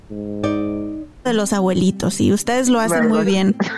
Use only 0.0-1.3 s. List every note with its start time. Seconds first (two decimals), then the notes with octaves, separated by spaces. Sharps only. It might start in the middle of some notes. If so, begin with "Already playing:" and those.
0.11 G#2
0.43 D#4 D5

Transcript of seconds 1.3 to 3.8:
de los abuelitos y ustedes lo hacen muy bien.